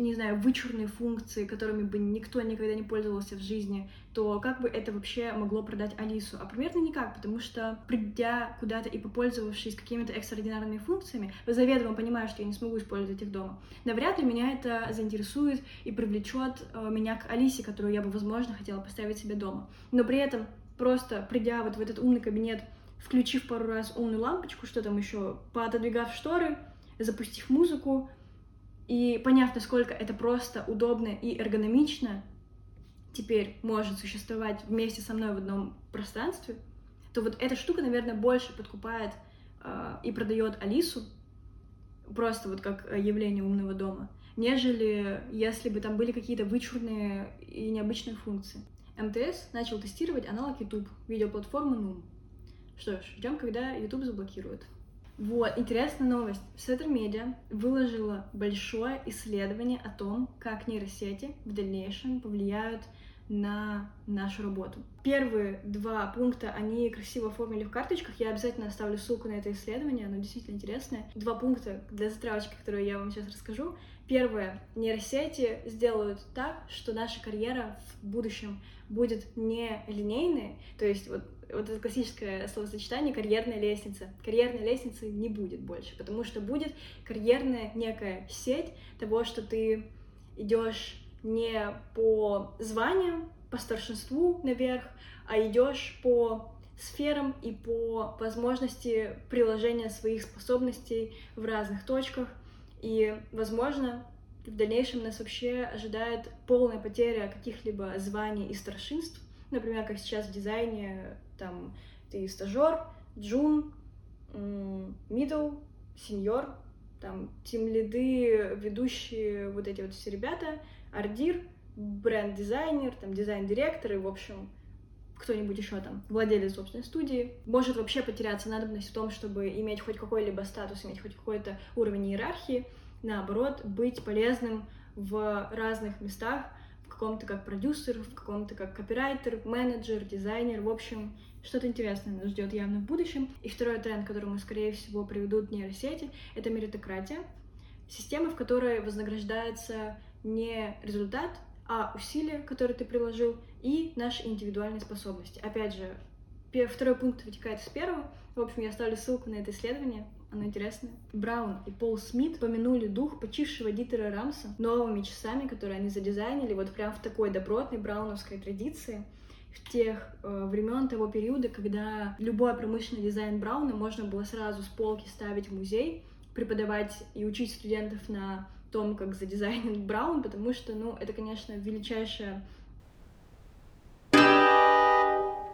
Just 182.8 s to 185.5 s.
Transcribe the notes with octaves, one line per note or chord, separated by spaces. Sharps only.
D4 G4 G#4 B4 D#5 E6